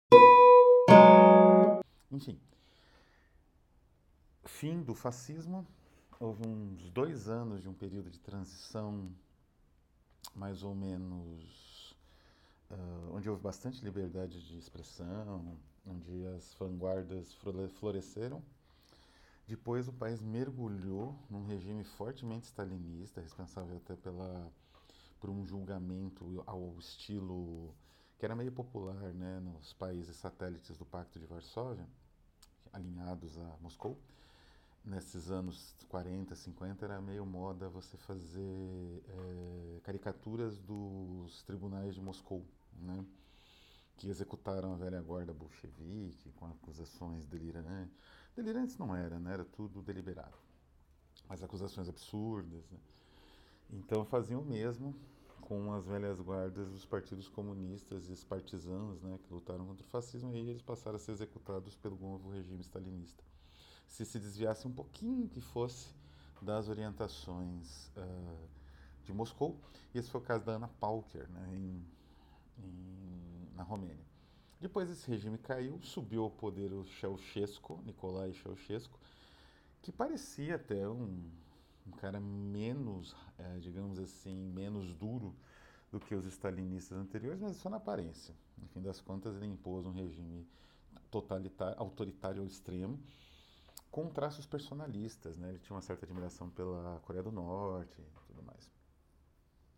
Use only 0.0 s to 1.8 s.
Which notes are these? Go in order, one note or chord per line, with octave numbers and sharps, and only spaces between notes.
B4
F#3 G#3